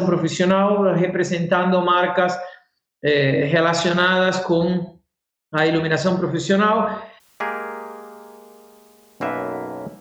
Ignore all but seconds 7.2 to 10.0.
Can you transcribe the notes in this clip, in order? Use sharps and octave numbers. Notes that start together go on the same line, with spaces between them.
G#3 A#3 G4 G#4 A#4
B1 F#2 A#3 B4 E5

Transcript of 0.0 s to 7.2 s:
profissional, representando marcas relacionadas com a iluminação profissional